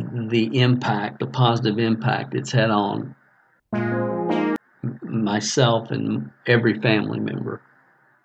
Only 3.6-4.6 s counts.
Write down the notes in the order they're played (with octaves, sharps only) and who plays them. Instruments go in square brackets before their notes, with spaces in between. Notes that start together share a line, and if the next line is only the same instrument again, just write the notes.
[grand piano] A#2 [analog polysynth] G#3
[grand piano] C4
F3
[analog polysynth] A#3 [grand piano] D#4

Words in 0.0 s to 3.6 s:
the impact, the positive impact it's had on